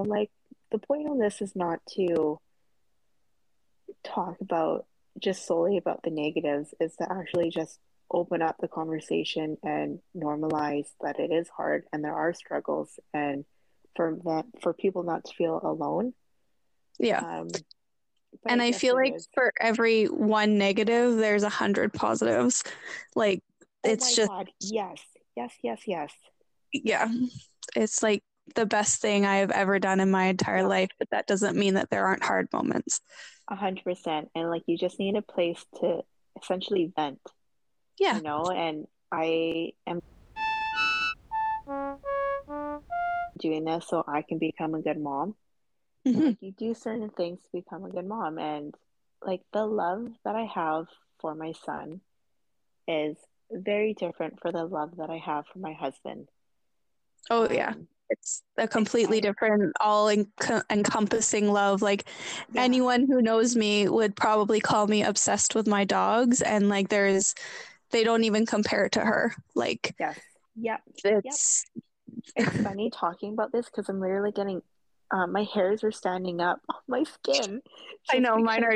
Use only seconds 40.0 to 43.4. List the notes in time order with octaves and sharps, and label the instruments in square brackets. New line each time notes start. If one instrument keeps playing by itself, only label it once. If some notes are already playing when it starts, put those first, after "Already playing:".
[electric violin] A5
E6 F#6
[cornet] A5
C#4
C#5
D4
F5